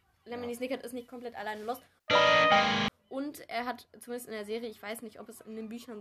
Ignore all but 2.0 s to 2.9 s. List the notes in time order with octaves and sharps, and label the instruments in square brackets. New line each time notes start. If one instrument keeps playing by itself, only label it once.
[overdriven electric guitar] D4 A#4 [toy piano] B4 D5 B5 [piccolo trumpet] D#5
[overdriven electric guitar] G#3 A#3 [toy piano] G5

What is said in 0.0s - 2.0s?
Lemony ja. Snicket ist nicht komplett alleine los.